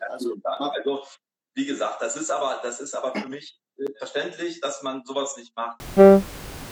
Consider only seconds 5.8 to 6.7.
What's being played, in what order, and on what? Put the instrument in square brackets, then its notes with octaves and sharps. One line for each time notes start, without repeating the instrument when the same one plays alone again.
[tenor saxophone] G3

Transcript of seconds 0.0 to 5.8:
Also, also, wie gesagt, das ist aber, das ist aber für mich verständlich, dass man sowas nicht macht.